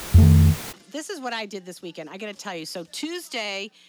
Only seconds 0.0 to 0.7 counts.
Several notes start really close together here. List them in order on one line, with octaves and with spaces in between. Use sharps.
F2 A3 D#3